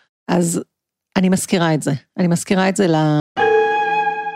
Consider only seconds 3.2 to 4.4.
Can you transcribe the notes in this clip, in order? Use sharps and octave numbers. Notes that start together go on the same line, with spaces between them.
A4 A#4 G5 G#5